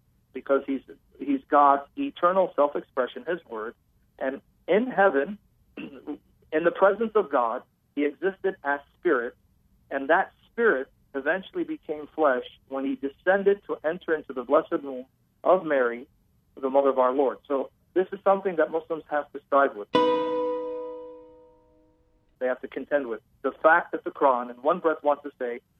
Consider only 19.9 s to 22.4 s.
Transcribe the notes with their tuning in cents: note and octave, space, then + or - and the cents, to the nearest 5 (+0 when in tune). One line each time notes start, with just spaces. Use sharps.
D#4 +0 B4 +0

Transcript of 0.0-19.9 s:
because he's he's God's eternal self-expression, His word, and in heaven, in the presence of God, he existed as spirit, and that spirit eventually became flesh when he descended to enter into the blessed womb of Mary, the mother of our Lord. So this is something that Muslims have to strive with.